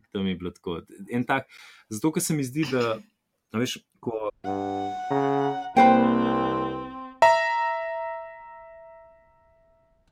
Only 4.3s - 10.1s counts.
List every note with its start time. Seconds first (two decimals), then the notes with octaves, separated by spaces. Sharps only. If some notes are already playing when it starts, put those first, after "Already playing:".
4.44 G2 F#5
5.11 C#3 A#5
5.77 C2 A#3 C4 B4 C5 G5
7.22 E5 A#5